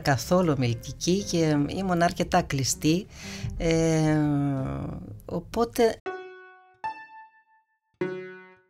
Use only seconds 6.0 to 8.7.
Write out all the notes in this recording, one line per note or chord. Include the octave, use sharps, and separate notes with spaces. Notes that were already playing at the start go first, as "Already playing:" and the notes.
F#4
A5
F#3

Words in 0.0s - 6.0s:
καθόλου ομιλητική και ήμουν αρκετά κλειστή. Ε, οπότε